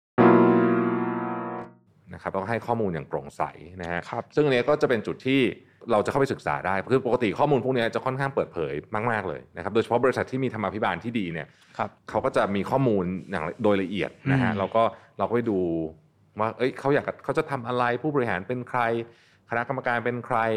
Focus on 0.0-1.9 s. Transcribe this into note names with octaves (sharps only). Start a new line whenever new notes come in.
B2 F#3 A#3 E4 F4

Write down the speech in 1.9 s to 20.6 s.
นะครับต้องให้ข้อมูลอย่างโปร่งใสนะฮะซึ่งอันนี้ก็จะเป็นจุดที่เราจะเข้าไปศึกษาได้คือปกติข้อมูลพวกนี้จะค่อนข้างเปิดเผยมาก ๆ เลยนะครับโดยเฉพาะบริษัทที่มีธรรมาภิบาลที่ดีเนี่ยเขาก็จะมีข้อมูลอย่างโดยละเอียดนะฮะเราก็เราก็ไปดูว่าเอ้ยเขาอยากเขาจะทำอะไรผู้บริหารเป็นใครคณะกรรมการเป็นใคร